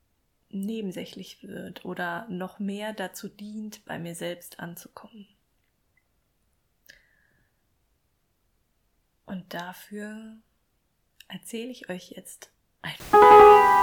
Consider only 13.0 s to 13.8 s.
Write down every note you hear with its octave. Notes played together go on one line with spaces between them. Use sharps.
G#4
B4
G#4
G4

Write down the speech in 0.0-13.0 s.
nebensächlich wird oder noch mehr dazu dient, bei mir selbst anzukommen. Und dafür erzähle ich euch jetzt ein